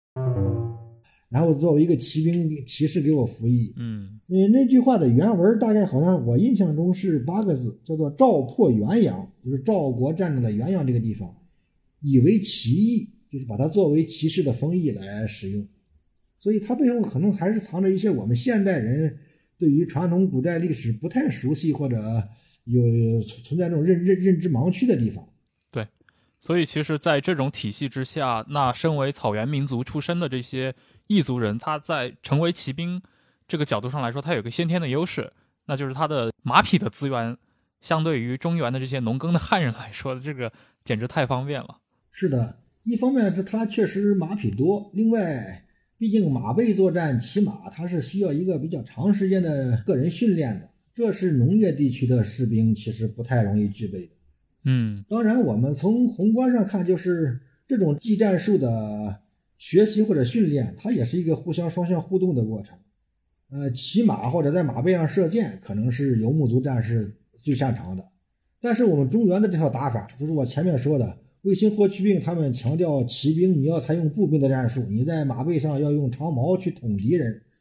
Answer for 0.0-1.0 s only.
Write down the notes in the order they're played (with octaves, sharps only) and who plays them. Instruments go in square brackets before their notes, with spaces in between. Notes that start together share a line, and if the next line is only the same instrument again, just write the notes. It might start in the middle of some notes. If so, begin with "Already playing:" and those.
[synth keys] C3
B2
G2
A#2